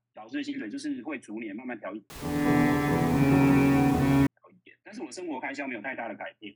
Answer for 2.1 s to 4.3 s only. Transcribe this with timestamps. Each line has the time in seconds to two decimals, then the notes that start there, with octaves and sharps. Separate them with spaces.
2.22 E2 D3
2.44 C3 E3 G#3 B3
2.65 E2
2.87 C3 E3 G#3 B3
3.09 D#2 C#3
3.30 D#3 F#3 B3
3.52 D#2
3.74 D#3 F#3 B3
3.95 D2 C#3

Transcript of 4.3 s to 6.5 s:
一调一点，但是我生活开销没有太大的改变。